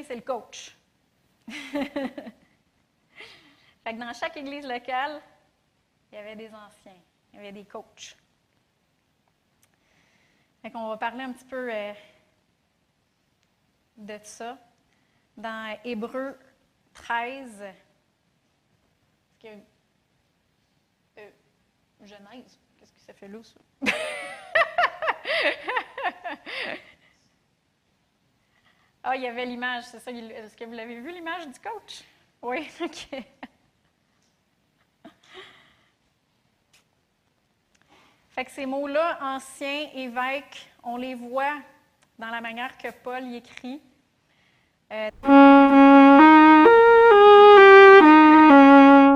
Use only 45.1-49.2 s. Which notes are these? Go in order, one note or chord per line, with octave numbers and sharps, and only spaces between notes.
C#4
C#4
D#4
A#4
G#4
G4
D#4
C#4